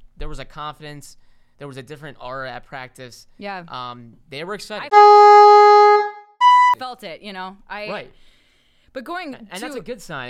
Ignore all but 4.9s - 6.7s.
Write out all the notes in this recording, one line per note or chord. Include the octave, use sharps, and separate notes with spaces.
G#4
B5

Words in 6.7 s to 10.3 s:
I felt it, you know. I right. But going and to, that's a good sign.